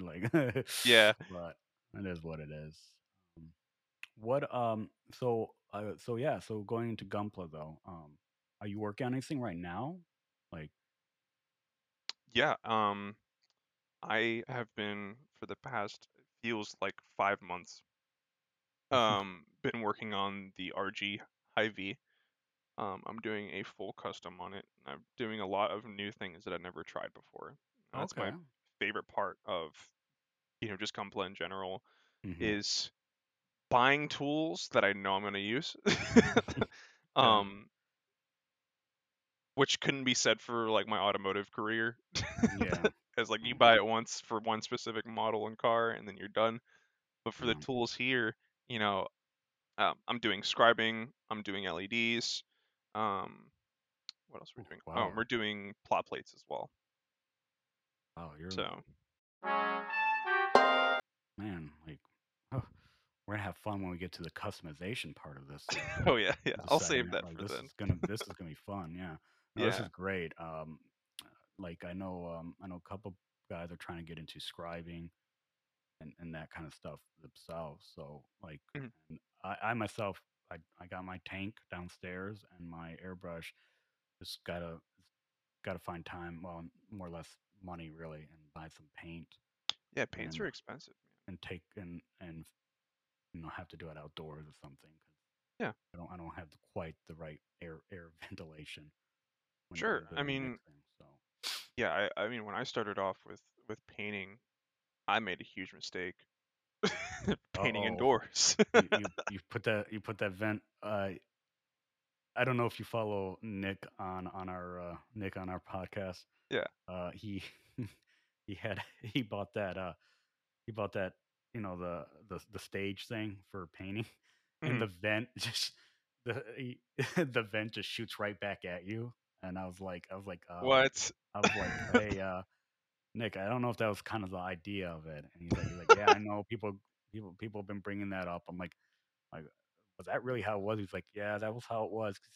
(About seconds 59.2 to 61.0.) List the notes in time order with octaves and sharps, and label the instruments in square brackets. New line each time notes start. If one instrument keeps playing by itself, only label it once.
[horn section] F#3 G#3 C#4
A5
F#4 G4 G5
[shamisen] C4 [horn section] A#4 D#5 F5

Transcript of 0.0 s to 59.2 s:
Like, yeah, but it is what it is. Um, what um so uh so yeah so going into Gunpla though um are you working on anything right now? Like yeah. Um, I have been for the past feels like five months. Um, been working on the RG Hy-Vee. Um, I'm doing a full custom on it. I'm doing a lot of new things that I've never tried before. And That's my favorite part of, you know, just Gunpla in general Mhm. is buying tools that I know I'm going to use. Um, which couldn't be said for like my automotive career. Yeah. As like you Mm. buy it once for one specific model and car, and then you're done. But for the tools here, you know, um, I'm doing scribing, I'm doing LEDs. Um, what else are we Ooh, doing? Oh, wow. we're doing plot plates as well. Wow, you're So